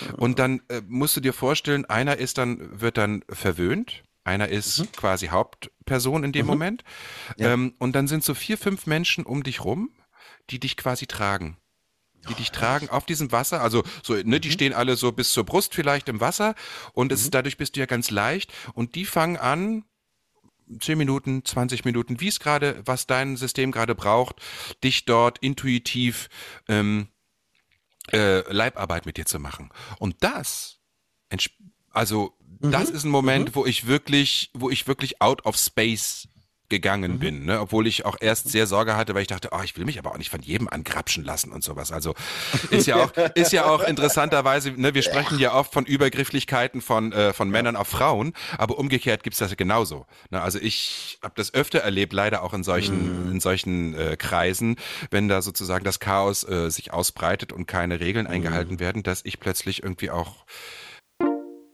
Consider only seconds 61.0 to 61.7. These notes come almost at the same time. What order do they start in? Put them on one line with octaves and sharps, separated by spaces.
F4 D4 A#4